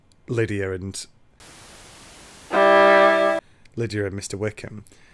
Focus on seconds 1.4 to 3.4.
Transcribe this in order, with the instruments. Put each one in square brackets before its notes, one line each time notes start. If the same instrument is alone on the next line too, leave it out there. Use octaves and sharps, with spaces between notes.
[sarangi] G3 [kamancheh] E4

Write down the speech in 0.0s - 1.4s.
Lydia and